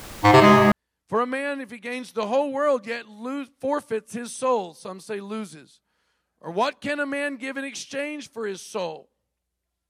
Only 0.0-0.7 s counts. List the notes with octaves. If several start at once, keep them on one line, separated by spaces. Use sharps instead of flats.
G#2
C3
G#3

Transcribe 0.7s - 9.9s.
for a man if he gains the whole world yet lose, forfeits his soul? Some say loses. Or what can a man give in exchange for his soul?